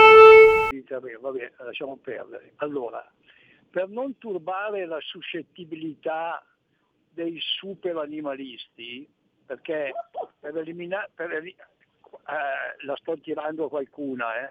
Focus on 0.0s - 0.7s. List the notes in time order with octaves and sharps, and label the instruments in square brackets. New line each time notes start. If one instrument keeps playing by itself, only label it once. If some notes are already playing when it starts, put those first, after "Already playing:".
Already playing: [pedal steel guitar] A4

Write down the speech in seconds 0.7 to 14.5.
di terreno, vabbè, lasciamo perdere. Allora, per non turbare la suscettibilità dei super animalisti, perché per eliminare, per, eh, la sto tirando a qualcuna,